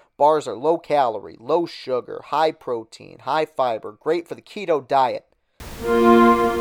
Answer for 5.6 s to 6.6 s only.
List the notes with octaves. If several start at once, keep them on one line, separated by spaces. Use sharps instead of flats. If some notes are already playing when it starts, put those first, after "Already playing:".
A#3 F4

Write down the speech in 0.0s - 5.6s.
Bars are low calorie, low sugar, high protein, high fiber, great for the keto diet.